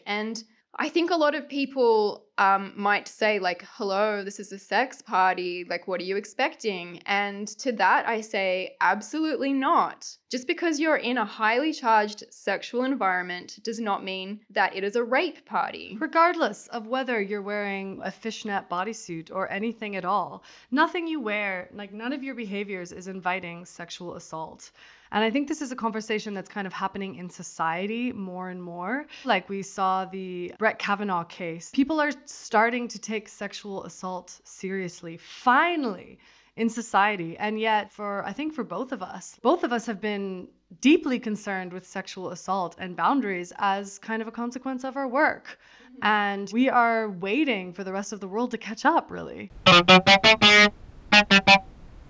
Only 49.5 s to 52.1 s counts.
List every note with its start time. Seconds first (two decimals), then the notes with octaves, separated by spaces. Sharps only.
49.67 F#3
49.72 F3
49.89 F#3
50.08 G3
50.25 A3
50.43 G#3
51.13 G#3
51.31 G3
51.48 G3